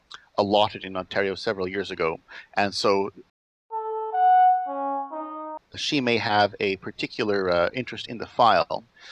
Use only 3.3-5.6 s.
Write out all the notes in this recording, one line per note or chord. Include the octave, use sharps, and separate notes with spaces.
A4
F#5
C#4
D#4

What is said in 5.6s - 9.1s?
she may have a particular uh, interest in the file.